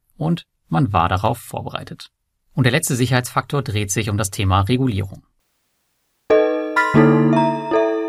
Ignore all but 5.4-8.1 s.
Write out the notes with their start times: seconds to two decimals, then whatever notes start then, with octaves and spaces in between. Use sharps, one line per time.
6.30 D#4 A4 B4 D#5
6.76 B5 C6 F6 A6 B6
6.94 D3 A#3 D#4 E4 A4
7.33 E5 A#5
7.71 E4 A4 E5